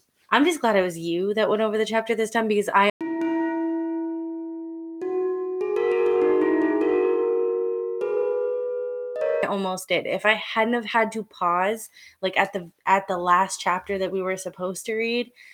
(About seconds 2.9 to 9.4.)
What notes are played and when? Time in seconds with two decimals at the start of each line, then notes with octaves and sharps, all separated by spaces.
3.01 E4
3.22 E4
5.02 F#4
5.61 G#4
5.76 F#4 A#4
5.92 G#4
6.06 F#4
6.22 D#4
6.42 E4
6.62 G#4
6.81 F#4 A#4
8.01 G#4 B4
9.16 D#5
9.21 A#4 C#5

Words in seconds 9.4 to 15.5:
almost did. If I hadn't have had to pause like at the at the last chapter that we were supposed to read,